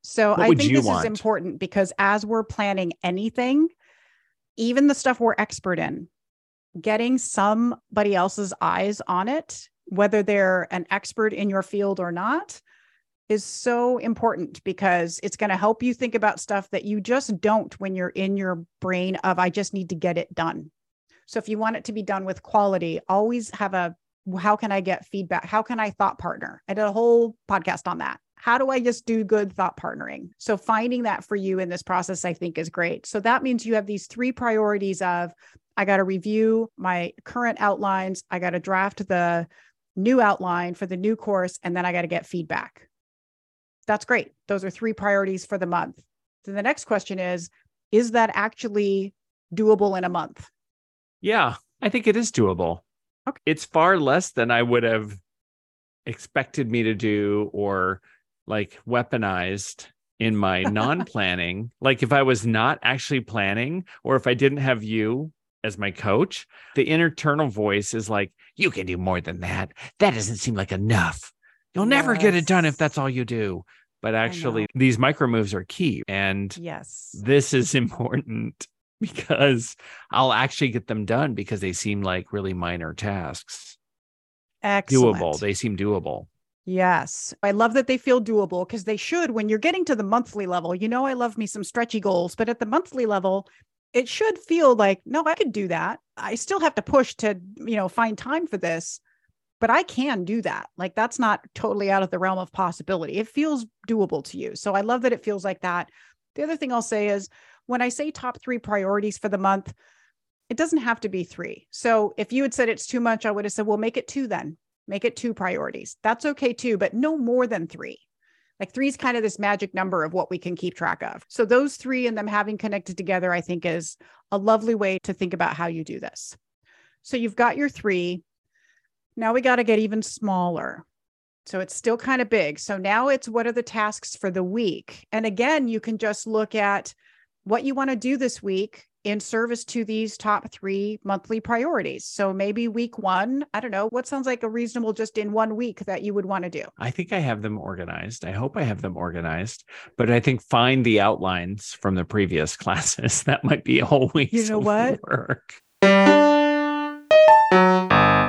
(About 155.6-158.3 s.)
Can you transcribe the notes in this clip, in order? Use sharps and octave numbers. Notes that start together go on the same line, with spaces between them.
G3
D4
D#5
A5
F#3
G1